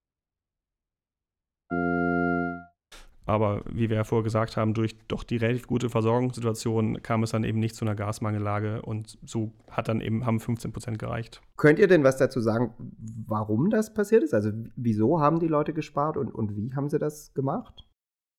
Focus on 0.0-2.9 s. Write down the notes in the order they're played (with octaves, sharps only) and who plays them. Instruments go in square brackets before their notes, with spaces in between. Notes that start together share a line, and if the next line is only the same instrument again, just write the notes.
[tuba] F2 [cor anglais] F5